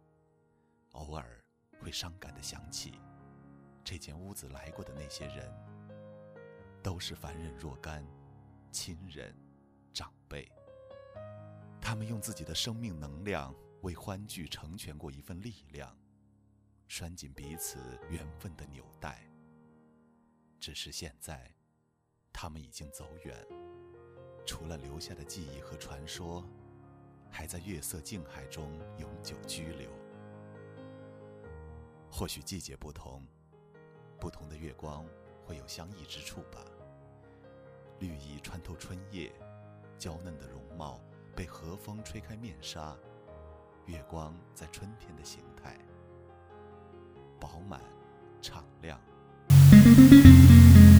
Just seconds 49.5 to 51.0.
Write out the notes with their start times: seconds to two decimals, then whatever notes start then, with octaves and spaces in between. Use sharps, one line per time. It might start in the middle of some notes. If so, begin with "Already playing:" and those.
Already playing: F#2 C#3
49.72 G#3
49.85 A#3
49.98 C4
50.12 C#4
50.24 F2 C3 C4
50.49 A#3
50.75 G#3